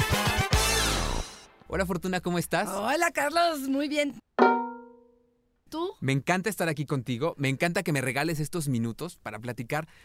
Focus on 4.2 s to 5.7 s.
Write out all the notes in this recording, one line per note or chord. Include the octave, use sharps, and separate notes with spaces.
B3 A#4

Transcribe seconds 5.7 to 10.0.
¿Tú? Me encanta estar aquí contigo, me encanta que me regales estos minutos para platicar